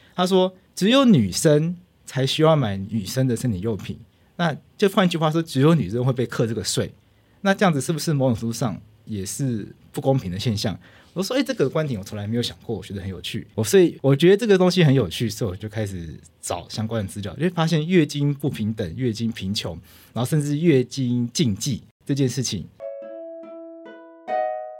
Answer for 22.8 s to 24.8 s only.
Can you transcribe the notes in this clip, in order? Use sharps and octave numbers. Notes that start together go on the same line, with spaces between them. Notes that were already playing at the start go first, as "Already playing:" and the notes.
Already playing: C#5 E5
E4
E4
B4
B4 D#5 F#5